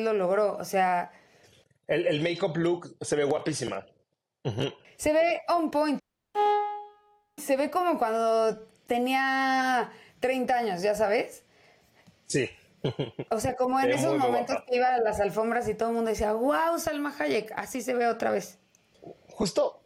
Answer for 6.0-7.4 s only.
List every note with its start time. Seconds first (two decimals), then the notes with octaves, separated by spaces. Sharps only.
6.36 G#4